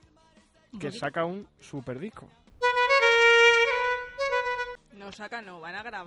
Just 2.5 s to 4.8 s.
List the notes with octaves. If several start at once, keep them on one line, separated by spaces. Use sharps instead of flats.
B4
B4
C#5
A#4
C#5
B4
C#5
B4
B4
B4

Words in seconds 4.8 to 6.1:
No sacan, no, van a grabar.